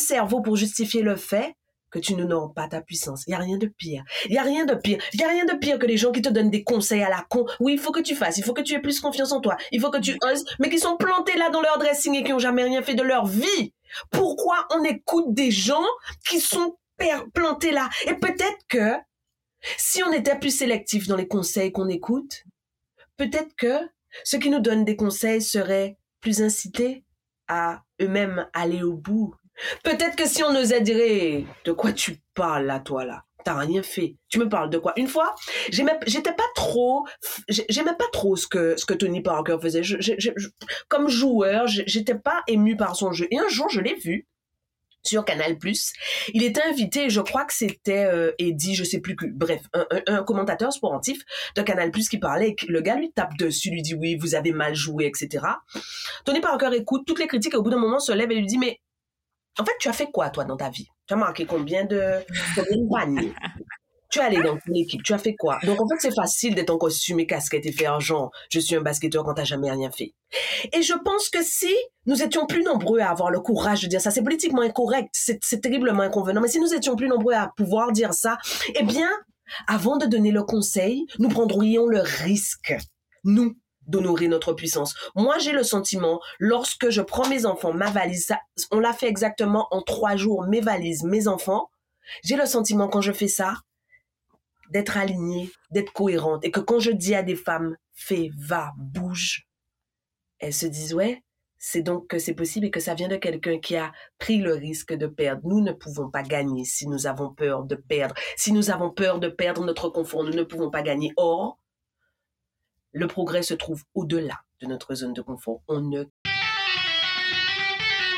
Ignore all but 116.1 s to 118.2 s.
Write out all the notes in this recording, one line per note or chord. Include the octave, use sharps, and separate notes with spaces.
G4
A4
G4
F#4
F#4
E4
F#4
F#4
F#4
G4
G4
A4
G4
F#4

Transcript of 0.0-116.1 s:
cerveau pour justifier le fait que tu ne n'auras pas ta puissance. Il y a rien de pire. Il y a rien de pire. Il y a rien de pire que les gens qui te donnent des conseils à la con. Oui, il faut que tu fasses. Il faut que tu aies plus confiance en toi. Il faut que tu oses. Mais qui sont plantés là dans leur dressing et qui ont jamais rien fait de leur vie. Pourquoi on écoute des gens qui sont plantés là? Et peut-être que si on était plus sélectif dans les conseils qu'on écoute, peut-être que ceux qui nous donnent des conseils seraient plus incités à eux-mêmes aller au bout Peut-être que si on nous aiderait, de quoi tu parles là, toi là? T'as rien fait. Tu me parles de quoi Une fois, j'étais pas trop, j'aimais pas trop ce que ce que Tony Parker faisait. comme joueur, j'étais pas ému par son jeu. Et un jour, je l'ai vu sur Canal+. Il était invité, je crois que c'était euh, Eddie, je sais plus que, bref, un, commentateur sportif de Canal+, qui parlait, le gars lui tape dessus, lui dit oui, vous avez mal joué, etc. Tony Parker écoute toutes les critiques et au bout d'un moment se lève et lui dit mais en fait, tu as fait quoi, toi, dans ta vie? Tu as marqué combien de, combien Tu es allé dans une équipe, tu as fait quoi? Donc, en fait, c'est facile d'être en costume et casquette et faire genre, je suis un basketteur quand t'as jamais rien fait. Et je pense que si nous étions plus nombreux à avoir le courage de dire ça, c'est politiquement incorrect, c'est terriblement inconvenant, mais si nous étions plus nombreux à pouvoir dire ça, eh bien, avant de donner le conseil, nous prendrions le risque, nous, d'honorer notre puissance. Moi, j'ai le sentiment, lorsque je prends mes enfants, ma valise, ça, on l'a fait exactement en trois jours, mes valises, mes enfants, j'ai le sentiment quand je fais ça, d'être alignée, d'être cohérente, et que quand je dis à des femmes, fais, va, bouge, elles se disent, ouais, c'est donc que c'est possible et que ça vient de quelqu'un qui a pris le risque de perdre. Nous ne pouvons pas gagner si nous avons peur de perdre. Si nous avons peur de perdre notre confort, nous ne pouvons pas gagner. Or, le progrès se trouve au-delà de notre zone de confort. On ne